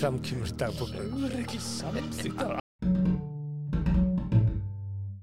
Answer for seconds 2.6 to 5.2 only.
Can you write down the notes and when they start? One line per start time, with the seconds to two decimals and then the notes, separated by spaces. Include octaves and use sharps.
2.82 F#3
2.95 D#3
3.05 D3
3.73 D#3
3.86 G3
3.94 F#3
4.18 G3
4.32 A2
4.47 G2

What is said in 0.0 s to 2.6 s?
framkymur dagbóknum. Það er ekki samþýttar